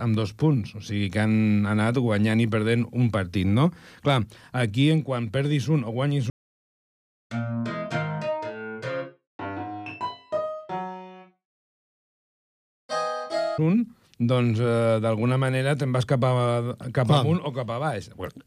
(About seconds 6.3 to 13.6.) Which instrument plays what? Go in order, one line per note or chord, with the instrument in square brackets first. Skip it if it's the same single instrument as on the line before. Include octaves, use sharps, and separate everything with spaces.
[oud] A#2
E2 G#3
G#2 D#3 F4
D#4
A2
C#3 F3
[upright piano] G2
G#2
E7
B5
D#5
F#3
[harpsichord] B3 C5 D#5 G5 G#5
E4 G#4 D#5 F5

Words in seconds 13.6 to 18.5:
un, doncs uh, d'alguna manera te'n vas cap, a, cap amunt o cap a baix. Bueno,